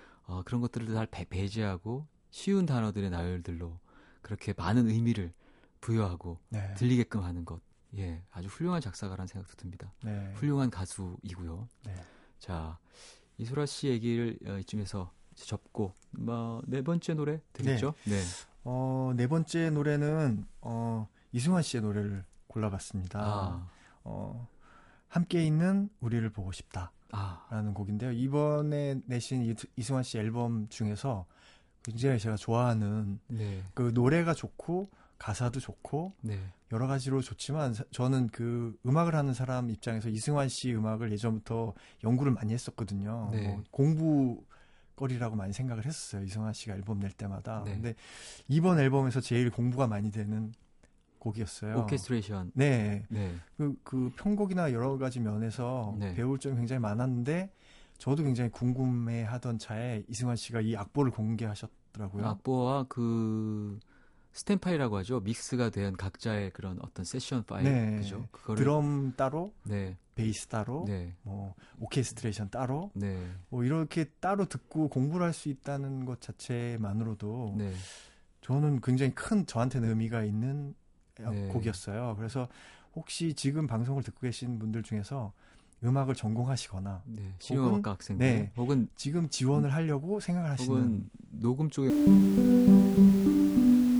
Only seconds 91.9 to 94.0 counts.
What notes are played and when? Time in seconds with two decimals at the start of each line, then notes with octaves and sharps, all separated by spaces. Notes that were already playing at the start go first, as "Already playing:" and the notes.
Already playing: D4
92.07 G3
92.37 B3
92.67 G3
92.97 G3
93.26 D4
93.57 B3